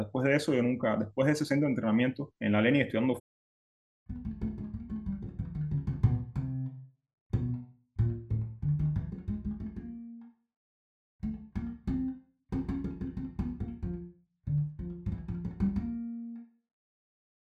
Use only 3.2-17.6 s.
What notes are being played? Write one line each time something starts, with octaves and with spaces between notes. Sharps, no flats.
B3
A3
A3
G#3
A#3
A3
G3
F#3
E3
D#3
C#3
C3
B2
C3
B2
A#2
A2
D3
D#3
E3
F#3
G#3
G#3
A3
A#3
A3
A#3
C4
C4
C#4
C#4
C4
C4
B3
A#3
F3
D3
F3
F3
E3
F3
F#3
G3
A#3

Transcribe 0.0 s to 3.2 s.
Después de eso, yo nunca, después de ese centro de entrenamiento en la Leni, estudiando